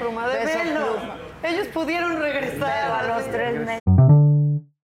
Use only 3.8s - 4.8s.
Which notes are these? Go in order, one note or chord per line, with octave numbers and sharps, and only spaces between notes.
F#2
C3
D3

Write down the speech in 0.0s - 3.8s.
Pluma, de Peso velo. Pluma. Ellos pudieron regresar a los tres meses.